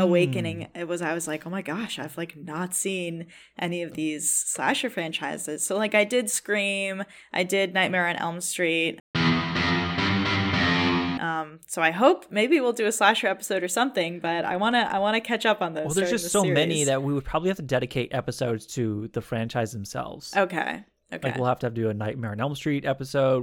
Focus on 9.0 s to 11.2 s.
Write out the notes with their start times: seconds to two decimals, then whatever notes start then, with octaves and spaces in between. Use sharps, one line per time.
9.15 E2
9.56 F2
9.98 G2
10.26 G2
10.54 F2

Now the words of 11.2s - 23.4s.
Um, so I hope maybe we'll do a slasher episode or something, but I wanna I wanna catch up on those. Well, there's just the so many that we would probably have to dedicate episodes to the franchise themselves. Okay. Okay. Like we'll have to have to do a Nightmare on Elm Street episode.